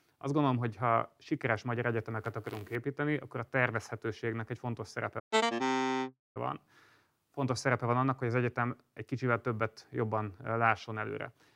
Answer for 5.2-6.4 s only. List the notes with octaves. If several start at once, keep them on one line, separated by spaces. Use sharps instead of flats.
A3
A#3
A#2
C3